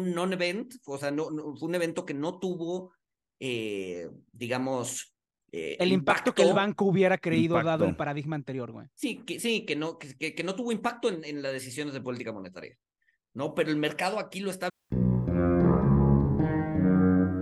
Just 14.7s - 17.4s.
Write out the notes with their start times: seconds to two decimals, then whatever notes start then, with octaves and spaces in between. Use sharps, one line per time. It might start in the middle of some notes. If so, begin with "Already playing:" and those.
14.92 B1
15.27 F2
15.60 C2
15.82 C#2
16.20 F1
16.39 D#3
16.75 F#2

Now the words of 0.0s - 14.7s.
un non-event, o sea, no, no- fue un evento que no tuvo, eh, digamos, eh, El impacto, que el banco hubiera creído dado el paradigma anterior, güey. Sí, que, sí, que no, que, que- no tuvo impacto en, en las decisiones de política monetaria, ¿no? Pero el mercado aquí lo está